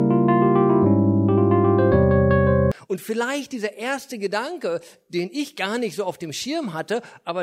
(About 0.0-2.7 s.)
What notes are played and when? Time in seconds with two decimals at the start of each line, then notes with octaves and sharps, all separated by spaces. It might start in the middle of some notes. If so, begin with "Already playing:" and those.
Already playing: C#3 G3 A#3 E4 A#4
0.10 F4
0.28 F4
0.42 G4
0.56 G4
0.69 E4
0.82 G#2 G3 C#4
1.28 G4
1.38 F4
1.51 F4
1.64 G4
1.78 C5
1.92 E2 C3 G3 C4 C#5
2.11 C#5
2.31 C#5
2.47 C5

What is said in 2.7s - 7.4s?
Und vielleicht dieser erste Gedanke, den ich gar nicht so auf dem Schirm hatte, aber